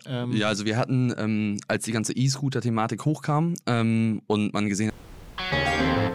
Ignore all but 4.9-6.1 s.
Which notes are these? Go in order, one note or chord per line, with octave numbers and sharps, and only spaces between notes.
F#3
D#2 C#3 C#4
G4 F5 G6
F2 C4 A4
G#2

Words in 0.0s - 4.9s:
Ähm ja, also wir hatten, ähm, als die ganze E-Scooter-Thematik hochkam ähm, und man gesehen